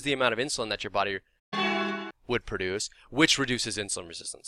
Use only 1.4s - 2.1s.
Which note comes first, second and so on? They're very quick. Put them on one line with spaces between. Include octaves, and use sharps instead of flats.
G3 F#4 E4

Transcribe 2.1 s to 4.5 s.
would produce, which reduces insulin resistance.